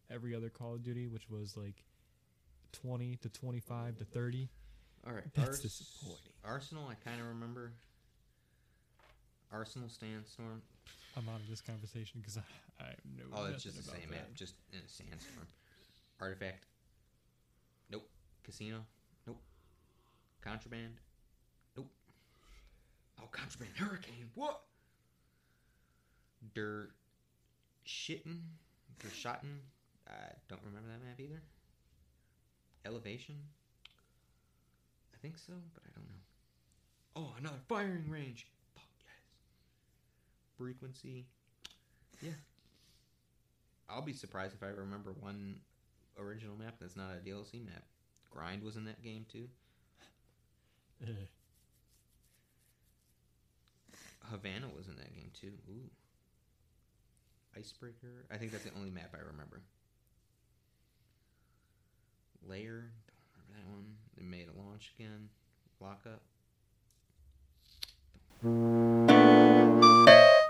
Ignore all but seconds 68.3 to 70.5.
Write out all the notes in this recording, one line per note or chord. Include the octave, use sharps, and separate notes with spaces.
A#2
A3 B3 D4
D6
C5 C#5 D#5 E5